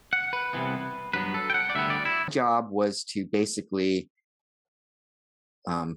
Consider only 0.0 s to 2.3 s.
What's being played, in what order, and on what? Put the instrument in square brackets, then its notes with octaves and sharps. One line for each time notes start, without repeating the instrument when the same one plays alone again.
[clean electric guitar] F#5
B4
C2 C3 E3 B3
G2 F#3 B3 B4
A4
G5
F#5
D5
D2 D3 G3 B3 E5
D5
E4